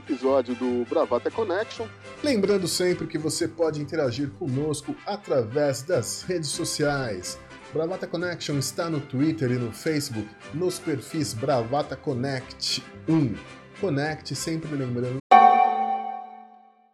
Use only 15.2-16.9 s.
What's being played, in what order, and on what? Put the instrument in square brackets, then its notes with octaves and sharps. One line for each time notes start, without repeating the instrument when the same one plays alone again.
[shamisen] A3 F#5 G5